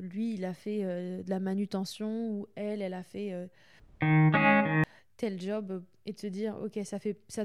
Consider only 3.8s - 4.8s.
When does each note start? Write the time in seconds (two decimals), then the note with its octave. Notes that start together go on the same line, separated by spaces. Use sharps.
4.02 D#3
4.34 G#3 C#4 G#4
4.65 D#3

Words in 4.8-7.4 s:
tel job et de se dire, ok, ça, fait, ça